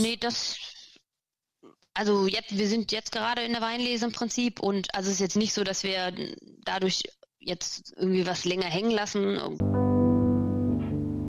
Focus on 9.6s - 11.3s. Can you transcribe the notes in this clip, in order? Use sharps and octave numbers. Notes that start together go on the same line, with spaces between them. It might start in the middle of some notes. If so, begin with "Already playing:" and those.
Already playing: G1 G2
B3
E3
G1
G2
D2
D3